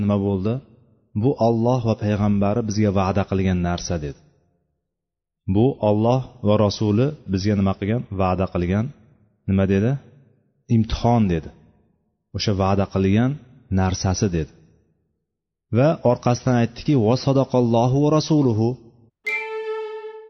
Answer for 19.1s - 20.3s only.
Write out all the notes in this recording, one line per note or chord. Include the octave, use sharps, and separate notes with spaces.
A4 C7 D7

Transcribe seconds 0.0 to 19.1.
nima bo'ldi? Bu olloh va payg'ambari bizga va'da qilgan narsa dedi. Bu olloh va rasuli bizga nima qilgan? Va'da qilgan. Nima dedi? Imtihon dedi. O'sha va'da qilgan narsasi dedi. Va orqasidan aytdiki va sadaqallohu va rasuluhu.